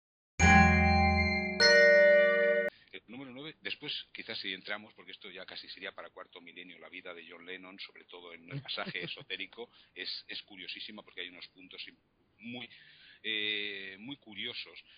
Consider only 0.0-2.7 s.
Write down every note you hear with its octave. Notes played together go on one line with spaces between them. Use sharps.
E2 F#3 G#3 G5 C7 D7
A#4 D5 F#6 A#6 C7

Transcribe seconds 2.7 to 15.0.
El número 9, después quizás si entramos, porque esto ya casi sería para cuarto milenio, la vida de John Lennon, sobre todo en el pasaje esotérico, es, es curiosísima porque hay unos puntos muy eh, muy curiosos,